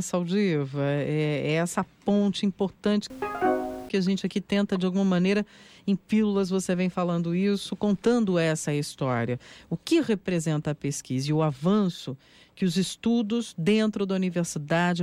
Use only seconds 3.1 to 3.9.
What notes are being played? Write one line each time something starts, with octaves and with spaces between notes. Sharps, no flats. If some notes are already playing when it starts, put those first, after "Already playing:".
Already playing: C4
G#4 G#5
F5
C4 D#4 F#4 F#5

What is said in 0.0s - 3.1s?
Saldiva? É, é essa ponte importante